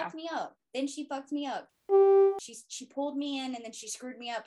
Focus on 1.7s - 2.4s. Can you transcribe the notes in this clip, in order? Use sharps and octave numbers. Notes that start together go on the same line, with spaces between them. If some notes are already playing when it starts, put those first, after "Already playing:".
G4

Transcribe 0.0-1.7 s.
fucked me up. Then she fucked me up.